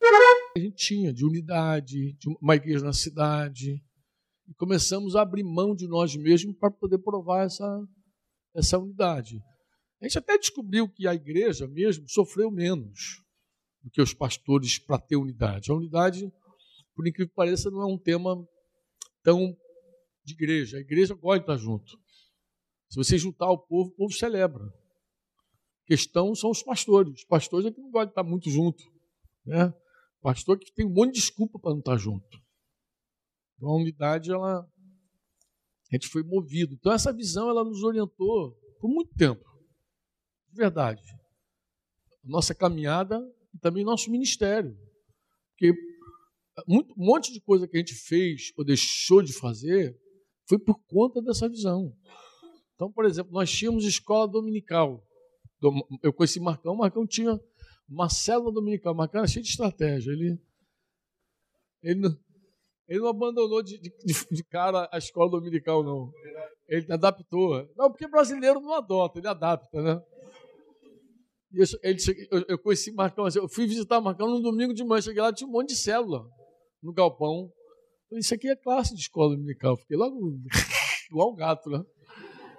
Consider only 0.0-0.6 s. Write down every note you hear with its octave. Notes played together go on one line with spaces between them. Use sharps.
A#4
G#4
B4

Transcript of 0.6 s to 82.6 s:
a gente tinha, de unidade, de uma igreja na cidade, e começamos a abrir mão de nós mesmos para poder provar essa, essa unidade. A gente até descobriu que a igreja mesmo sofreu menos do que os pastores para ter unidade. A unidade, por incrível que pareça, não é um tema tão de igreja. A igreja gosta de estar junto. Se você juntar o povo, o povo celebra. Questão são os pastores. Os pastores é que não gostam de estar muito junto. Né? Pastor que tem um monte de desculpa para não estar junto. Então a unidade, ela, a gente foi movido. Então essa visão ela nos orientou por muito tempo. De verdade. Nossa caminhada e também nosso ministério. Porque muito, um monte de coisa que a gente fez ou deixou de fazer foi por conta dessa visão. Então, por exemplo, nós tínhamos escola dominical. Eu conheci Marcão, o Marcão tinha uma célula dominical. Marcão era cheio de estratégia. Ele, ele, não, ele não abandonou de, de, de, cara a escola dominical, não. Ele adaptou. Não, porque brasileiro não adota, ele adapta, né? E eu, ele, eu, eu conheci Marcão, assim, eu fui visitar Marcão no domingo de manhã, cheguei lá, tinha um monte de célula no galpão. Isso aqui é classe de escola dominical. Fiquei logo igual um gato, né?